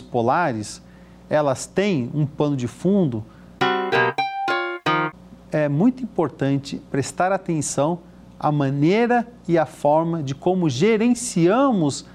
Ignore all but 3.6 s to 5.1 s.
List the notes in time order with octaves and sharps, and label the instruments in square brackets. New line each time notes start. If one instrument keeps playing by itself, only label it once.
[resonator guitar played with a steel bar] G3 C4 F#4
B2 F#3 A#3 G4
G5
F4 C#5
D#3 F3